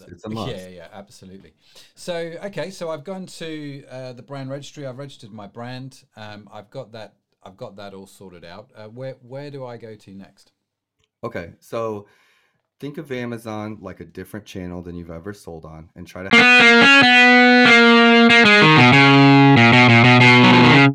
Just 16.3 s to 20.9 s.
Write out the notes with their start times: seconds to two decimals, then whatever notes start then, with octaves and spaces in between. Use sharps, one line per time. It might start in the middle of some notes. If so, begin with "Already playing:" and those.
16.33 A#3
16.38 B3
16.60 A#3
16.81 C#4
17.03 B3
17.65 A#3
18.30 A#3
18.45 G#3
18.62 D#3
18.77 B2
18.93 C#3
19.57 A#2
19.73 B2
19.89 A#2
20.04 B2
20.21 B2
20.43 F#3
20.53 F3
20.63 D#3
20.74 C#3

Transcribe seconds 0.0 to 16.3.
Uh, the, it's a must. Yeah, yeah, absolutely. So okay, so I've gone to uh, the brand registry. I've registered my brand. Um, I've got that. I've got that all sorted out. Uh, where where do I go to next? Okay, so think of Amazon like a different channel than you've ever sold on and try to